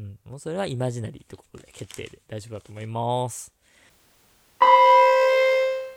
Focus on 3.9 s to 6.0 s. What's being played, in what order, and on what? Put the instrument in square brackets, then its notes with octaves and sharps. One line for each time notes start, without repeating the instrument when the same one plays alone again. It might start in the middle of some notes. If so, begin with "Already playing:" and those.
[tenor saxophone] C5 [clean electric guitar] B5